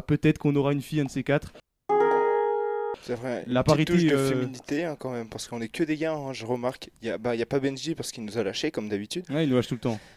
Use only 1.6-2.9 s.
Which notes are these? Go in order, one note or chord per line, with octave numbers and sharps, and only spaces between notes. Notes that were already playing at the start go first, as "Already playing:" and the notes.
G#4
A#4
G#5